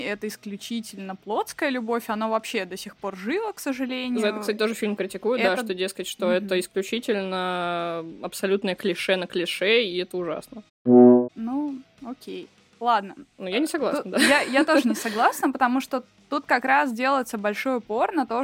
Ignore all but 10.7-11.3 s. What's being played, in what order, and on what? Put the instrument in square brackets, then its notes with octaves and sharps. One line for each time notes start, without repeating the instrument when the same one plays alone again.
[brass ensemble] B2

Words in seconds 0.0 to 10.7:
это исключительно плотская любовь, она вообще до сих пор жива, к сожалению. За это, кстати, тоже фильм критикует, это... да, что, дескать, что mm-hmm. это исключительно абсолютное клише на клише, и это ужасно.